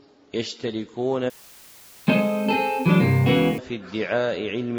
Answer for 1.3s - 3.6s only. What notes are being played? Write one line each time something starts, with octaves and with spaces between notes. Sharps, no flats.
G#3 C4 A4 D#5
C4 G#4 A4
E3 F#3 G#3 D4
G2 C3 A#3
C#2 C#3 E3 A#3 B3 F#4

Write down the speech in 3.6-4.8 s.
في ادعاء علم